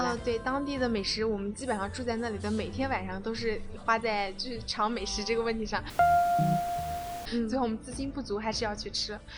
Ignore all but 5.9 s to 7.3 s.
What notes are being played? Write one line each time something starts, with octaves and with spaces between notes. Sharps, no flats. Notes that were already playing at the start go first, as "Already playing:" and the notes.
D#2 F5
D#3 F#3
D#2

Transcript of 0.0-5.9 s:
呃，对，当地的美食，我们基本上住在那里的每天晚上都是花在就是尝美食这个问题上。